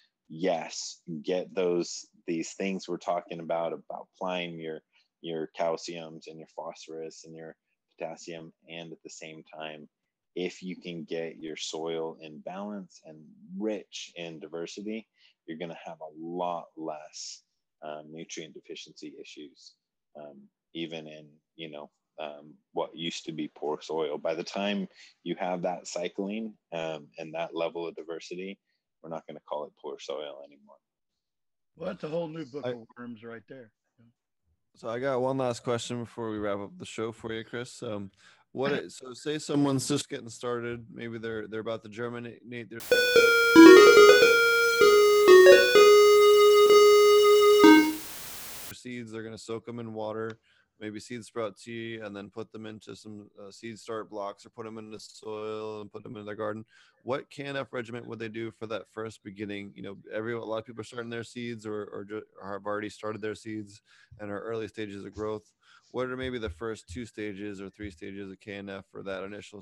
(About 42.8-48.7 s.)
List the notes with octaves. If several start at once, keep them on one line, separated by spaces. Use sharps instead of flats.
B4
A#4
E4
F#4
G#4
A#4
G#4
B4
A#4
G#4
F#4
C#5
B4
G#4
G#4
D#4